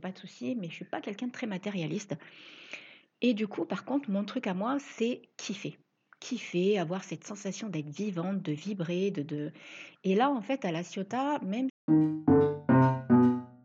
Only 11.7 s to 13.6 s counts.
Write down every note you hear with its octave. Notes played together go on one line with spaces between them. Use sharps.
D#3
D3
C3
B2